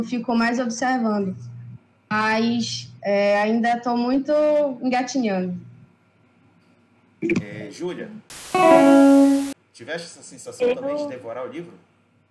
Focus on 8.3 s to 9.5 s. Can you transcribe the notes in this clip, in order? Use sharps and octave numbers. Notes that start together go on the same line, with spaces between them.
F#4
E4
C#4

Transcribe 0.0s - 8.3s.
fico mais observando. Mas é, ainda estou muito engatinhando. É, Júlia,